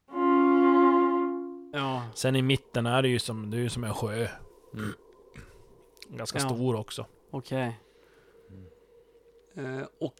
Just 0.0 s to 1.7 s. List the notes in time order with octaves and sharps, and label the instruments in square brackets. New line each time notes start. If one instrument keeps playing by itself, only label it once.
[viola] C#4 F4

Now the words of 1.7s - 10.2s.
Ja, sen i mitten är det ju som, det är ju som en sjö. Mm. Ganska Ja. stor också. okej. Eh, och